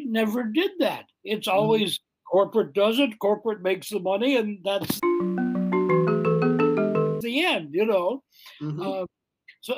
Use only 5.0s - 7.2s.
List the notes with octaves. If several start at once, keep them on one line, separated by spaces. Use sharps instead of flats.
D4 F4
F#3
B3
F#3
D4 F#4
E3 F#4
A3 G#4
E3 A4
B3 G#4
D4 A4
G#3 G4
D#3 A4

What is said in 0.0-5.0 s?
never did that. It's always corporate does it, corporate makes the money, and that's